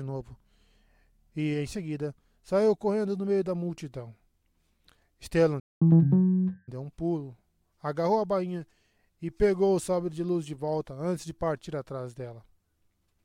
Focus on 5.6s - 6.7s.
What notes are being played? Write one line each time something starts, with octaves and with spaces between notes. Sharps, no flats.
E3
E3
C#3
F#3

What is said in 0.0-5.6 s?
novo, e em seguida saiu correndo no meio da multidão. Stellan